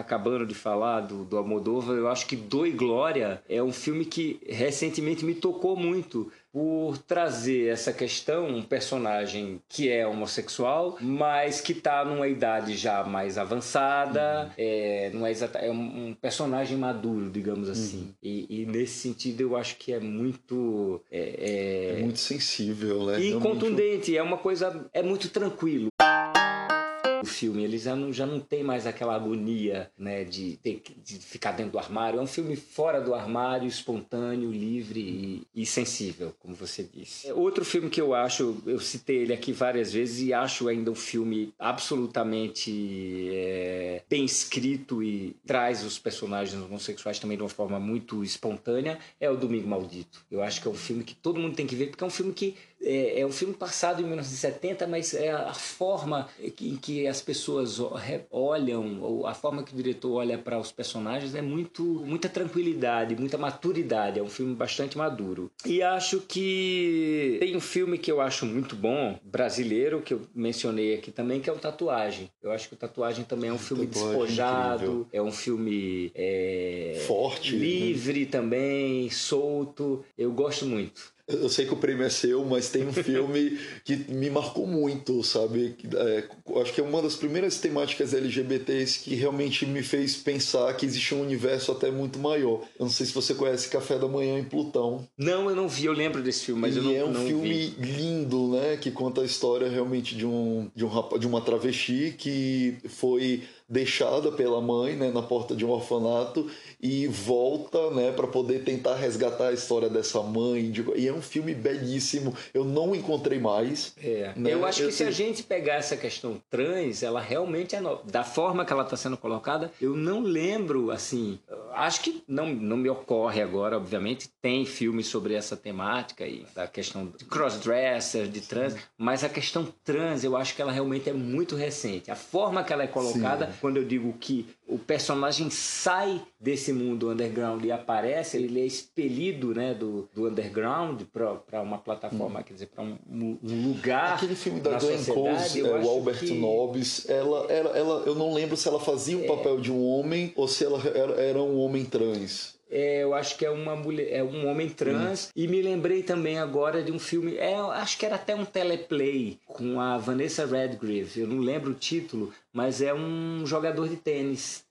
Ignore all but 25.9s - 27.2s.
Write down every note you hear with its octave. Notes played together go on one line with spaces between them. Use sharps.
D#3 G5 A5
G3 G#5 A#5
D#4
C4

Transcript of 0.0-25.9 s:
acabando de falar do, do Almodóvar, eu acho que Doi Glória é um filme que recentemente me tocou muito por trazer essa questão, um personagem que é homossexual, mas que está numa idade já mais avançada, uhum. é, não é, exata, é um personagem maduro, digamos assim. Uhum. E, e, nesse sentido eu acho que é muito. É, é... é muito sensível, né? E Realmente... contundente, é uma coisa. É muito tranquilo